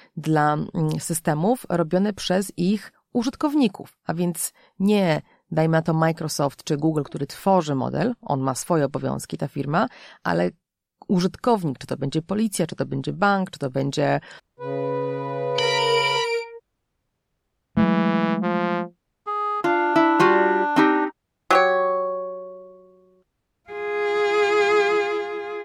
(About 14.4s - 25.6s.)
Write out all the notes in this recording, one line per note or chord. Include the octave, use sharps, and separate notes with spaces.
C#3 B4
A#4 B5 D7
E3 F#3 G#3 A3
F3
G#4
D4 F4
E4
G3 F4 F#4
C4 D#4 G4
F#3 G4 C#5
F4 G#4